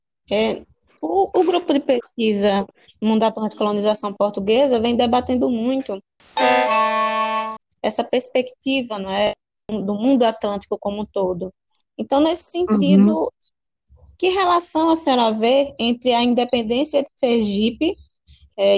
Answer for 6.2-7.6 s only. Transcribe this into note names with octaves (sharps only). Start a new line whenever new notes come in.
B3 C4 D#5 A5
A3 C#6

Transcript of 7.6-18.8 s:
essa perspectiva não é, do mundo atlântico como um todo. Então, nesse sentido, uhum. que relação a senhora vê entre a independência de Sergipe é,